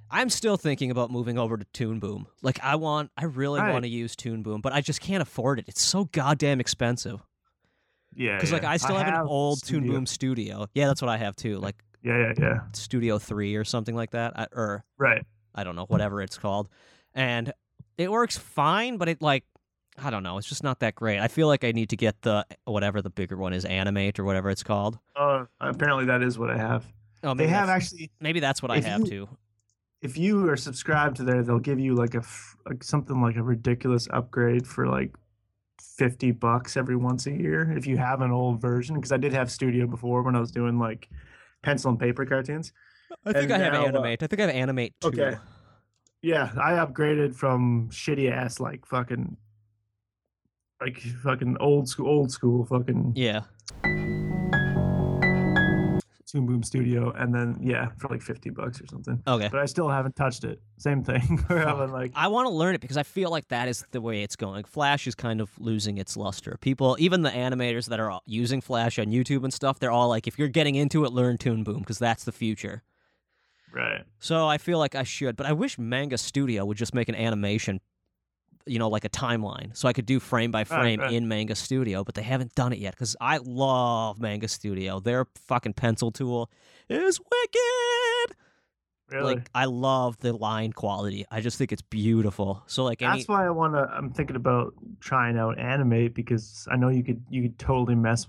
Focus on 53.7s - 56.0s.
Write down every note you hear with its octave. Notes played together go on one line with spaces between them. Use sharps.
G#1 B6
G#1
F#3
F#1 G#6
F#1
F#1
F#3 B6
G#2
G#6
G#1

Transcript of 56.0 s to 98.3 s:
Toon Boom Studio and then yeah, for like 50 bucks or something. Okay. But I still haven't touched it. Same thing. Like I want to learn it because I feel like that is the way it's going. Flash is kind of losing its luster. People, even the animators that are using Flash on YouTube and stuff, they're all like, if you're getting into it, learn Toon Boom because that's the future. Right. So I feel like I should, but I wish Manga Studio would just make an animation, you know, like a timeline, so I could do frame by frame right. in Manga Studio. But they haven't done it yet because I love Manga Studio. Their fucking pencil tool is wicked. Really. Like I love the line quality. I just think it's beautiful. So like any That's why I want to. I'm thinking about trying out animate because I know you could you could totally mess